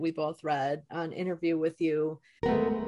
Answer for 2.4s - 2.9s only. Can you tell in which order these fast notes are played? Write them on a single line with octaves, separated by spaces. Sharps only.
A#4 B3 A3 G#3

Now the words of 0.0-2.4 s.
we both read, an interview with you